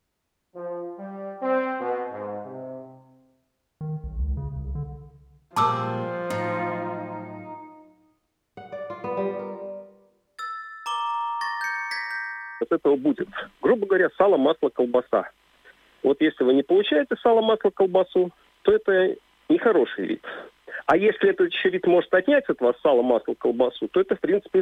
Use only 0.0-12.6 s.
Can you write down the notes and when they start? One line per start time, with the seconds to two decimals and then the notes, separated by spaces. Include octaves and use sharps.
0.55 F3
0.98 G3
1.42 C4
1.80 B2
2.12 G#2
2.44 C3
3.81 D#3
4.04 B1
4.19 C#2
4.37 C#3
4.56 C2
4.75 D3
5.56 A#2 F3 G3 G#3 A5 D6 E6
6.30 A2 F#3 D#4
8.57 F#5
8.72 D5
8.90 F4
9.04 B3
9.17 G3
9.39 A#4
10.39 E6 A6
10.86 A#5 D6 G7
11.41 C#6 A6 A#6
11.61 G6 C#7
11.91 G#6 A#6 B6
12.11 G6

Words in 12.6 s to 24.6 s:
от этого будет? Грубо говоря, сало, масло, колбаса. Вот если вы не получаете сало, масло, колбасу, то это нехороший вид. А если этот еще вид может отнять от вас сало, масло, колбасу, то это, в принципе,